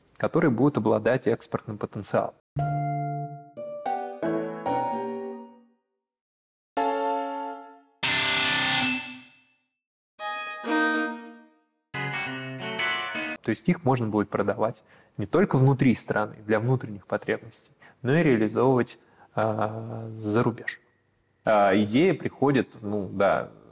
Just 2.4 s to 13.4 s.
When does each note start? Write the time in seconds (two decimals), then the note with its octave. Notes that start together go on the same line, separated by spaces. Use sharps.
2.56 D3 F5
3.57 D5
3.86 B3 G4 F#5
4.23 E3 A3 B3 E4 C#5 E5
4.66 B2 B3 C#4 D4 F#4 G5 A#5
4.91 A#3 G4
6.77 C#4 A4 F5 G#5 A5
8.04 C3 D4
10.19 D#5 G#5
10.64 A#3 D#4
11.94 C#3 F#3 G#3 G#4 B4
12.13 G3 A#3 F#4
12.26 C3
12.60 F#3 A3 F#4
12.79 F4 A#4 C#5 D5 E5 F#5
13.15 A#3 B3 D#4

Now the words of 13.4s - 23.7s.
То есть их можно будет продавать не только внутри страны, для внутренних потребностей, но и реализовывать э, за рубеж. А идея приходит, ну да,